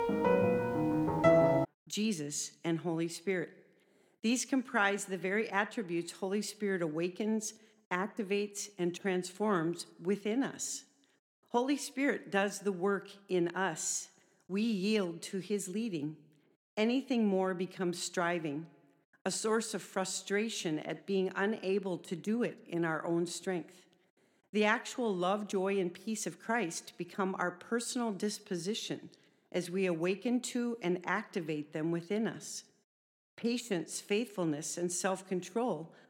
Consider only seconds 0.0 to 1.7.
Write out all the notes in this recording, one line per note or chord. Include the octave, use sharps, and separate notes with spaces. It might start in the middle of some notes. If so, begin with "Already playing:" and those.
Already playing: A#4
G#2
F#3 B4
A#2
A#3
D#3
D#3
E2
E3 E5
C#3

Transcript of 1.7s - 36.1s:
Jesus, and Holy Spirit. These comprise the very attributes Holy Spirit awakens, activates, and transforms within us. Holy Spirit does the work in us. We yield to his leading. Anything more becomes striving, a source of frustration at being unable to do it in our own strength. The actual love, joy, and peace of Christ become our personal disposition as we awaken to and activate them within us. Patience, faithfulness, and self control